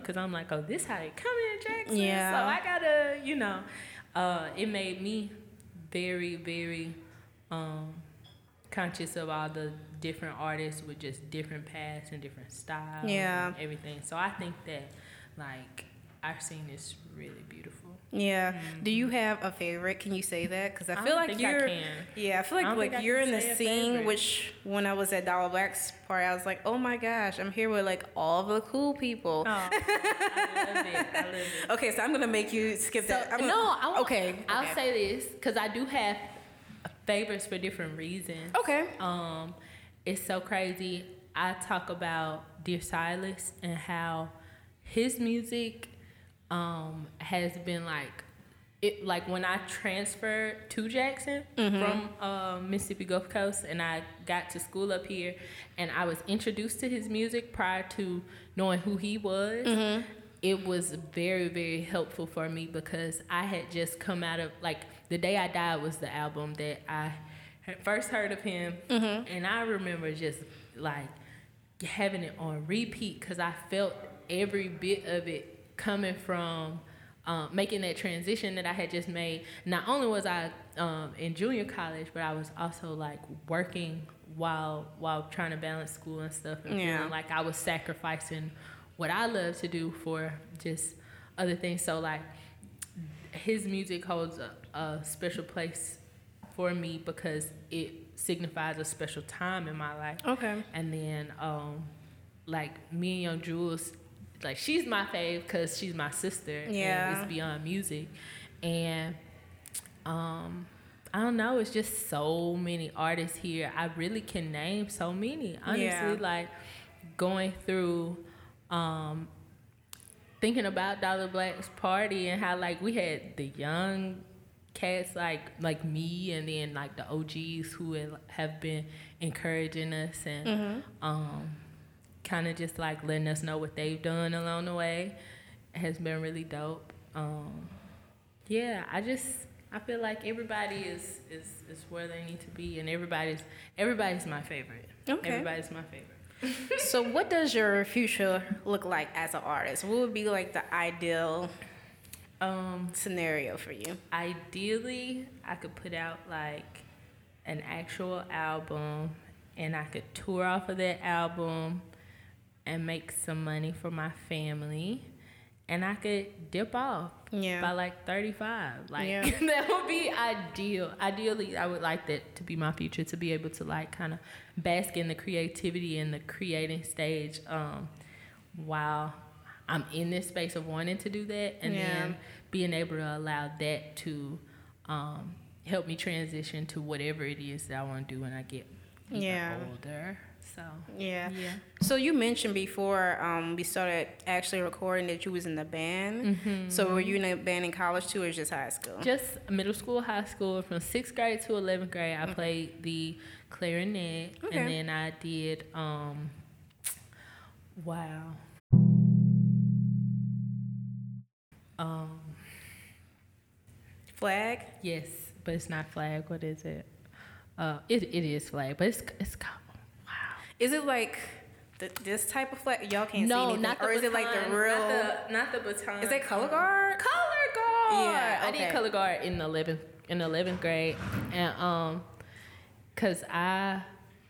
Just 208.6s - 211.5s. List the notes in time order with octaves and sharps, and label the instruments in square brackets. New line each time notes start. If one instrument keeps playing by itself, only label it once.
[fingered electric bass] B2 E3 G3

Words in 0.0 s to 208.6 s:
because I'm like, oh, this how they come in Jackson. Yeah. So I gotta, you know, uh, it made me very, very um, conscious of all the different artists with just different paths and different styles Yeah. and everything. So I think that like our scene is really beautiful. Yeah. Do you have a favorite? Can you say that? Because I I feel don't like you're. can. Yeah, I feel like don't like you're in the scene. favorite. Which when I was at Dollar Black's party, I was like, oh my gosh, I'm here with like all the cool people. Oh, I love it. I love it. Okay, so I'm gonna make you skip So, that. I'm gonna- no, I won't- okay. I'll okay. say this because I do have favorites for different reasons. Okay. Um, it's so crazy. I talk about Dear Silas and how his music um, has been like it like when I transferred to Jackson from uh, Mississippi Gulf Coast and I got to school up here and I was introduced to his music prior to knowing who he was. It was very very helpful for me because I had just come out of like the day I died was the album that I first heard of him. And I remember just like having it on repeat because I felt every bit of it coming from um, making that transition that I had just made. Not only was I um, in junior college, but I was also like working while while trying to balance school and stuff, and Yeah. feeling like I was sacrificing what I love to do for just other things. So like his music holds a, a special place for me because it signifies a special time in my life. Okay. And then, um, like me and Young Jules, like she's my fave because she's my sister. and Yeah. it's beyond music, and um, I don't know. It's just so many artists here. I really can name so many. Honestly, Yeah. like going through. Um, thinking about Dollar Black's party and how like we had the young cats like like me and then like the OGs who have been encouraging us and um kind of just like letting us know what they've done along the way has been really dope. Um yeah, I just I feel like everybody is is is where they need to be and everybody's everybody's my favorite. Okay. Everybody's my favorite. So, what does your future look like as an artist? What would be like the ideal Um scenario for you? ideally i could put out like an actual album and i could tour off of that album and make some money for my family and i could dip off Yeah. by like 35 like Yeah. that would be ideal ideally i would like that to be my future to be able to like kind of bask in the creativity and the creating stage um, while i'm in this space of wanting to do that and Yeah. then being able to allow that to um, help me transition to whatever it is that I want to do when I get Yeah. older. So Yeah. yeah. So you mentioned before um, we started actually recording that you was in the band. Mm-hmm. So were you in a band in college too, or just high school? Just middle school, high school, from sixth grade to eleventh grade, I played the clarinet, Okay. and then I did. Um, wow.